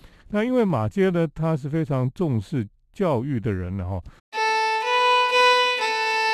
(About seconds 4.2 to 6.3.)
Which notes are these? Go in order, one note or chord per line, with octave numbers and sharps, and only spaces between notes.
A4
B4
B4
A4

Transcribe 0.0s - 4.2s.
那因为马街呢，他是非常重视教育的人了哈，